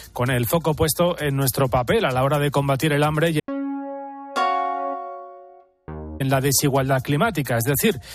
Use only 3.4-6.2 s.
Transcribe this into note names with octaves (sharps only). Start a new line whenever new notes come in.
C#4
F#4 C#5 F5
D#2